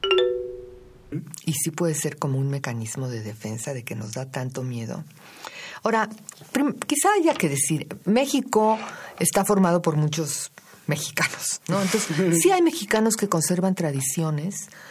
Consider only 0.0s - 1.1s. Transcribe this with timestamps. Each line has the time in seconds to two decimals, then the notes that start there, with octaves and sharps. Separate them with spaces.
0.04 G4
0.11 F#4
0.18 B4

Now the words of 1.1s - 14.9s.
y sí puede ser como un mecanismo de defensa de que nos da tanto miedo. Ahora, quizá haya que decir, México está formado por muchos mexicanos, ¿no? Entonces, sí hay mexicanos que conservan tradiciones